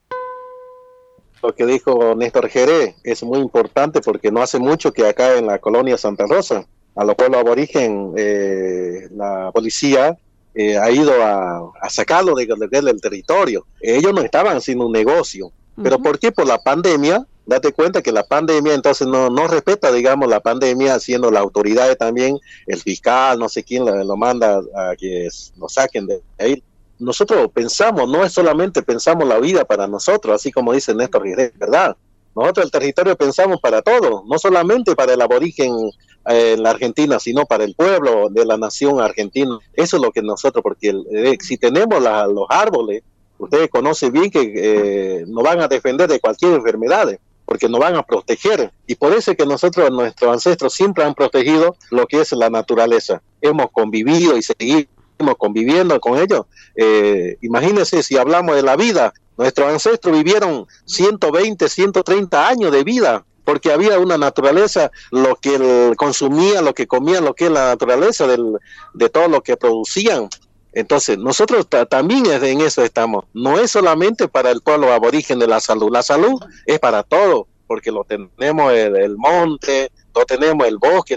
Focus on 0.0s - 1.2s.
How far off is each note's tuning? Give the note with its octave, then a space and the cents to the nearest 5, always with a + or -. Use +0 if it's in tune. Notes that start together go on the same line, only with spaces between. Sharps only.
B4 +35